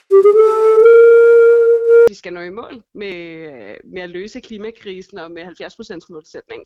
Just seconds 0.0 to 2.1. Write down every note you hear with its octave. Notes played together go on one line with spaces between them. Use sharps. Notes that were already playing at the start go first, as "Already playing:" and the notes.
G4
G#4
A4
A#4
A#4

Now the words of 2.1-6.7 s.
vi skal nå i mål med, med at løse klimakrisen og med 70% målsætning.